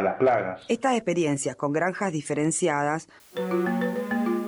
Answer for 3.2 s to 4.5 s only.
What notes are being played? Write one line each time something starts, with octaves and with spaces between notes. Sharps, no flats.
F#3 B4
F4
A#3
B4
G#3 B4
A#3
F4